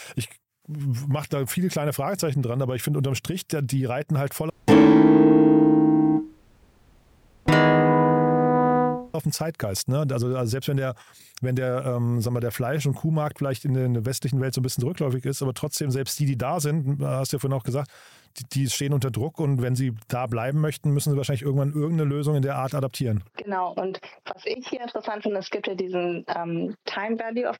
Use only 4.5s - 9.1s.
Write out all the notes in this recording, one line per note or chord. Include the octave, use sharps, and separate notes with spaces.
D#3 A3 A#3 C#4 E4
D#3 E3 G#3 B3